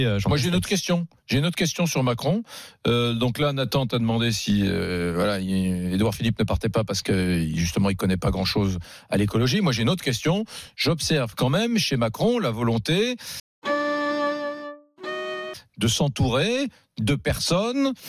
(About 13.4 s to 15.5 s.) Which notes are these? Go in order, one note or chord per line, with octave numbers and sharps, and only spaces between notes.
D4 D5
F#4 D#5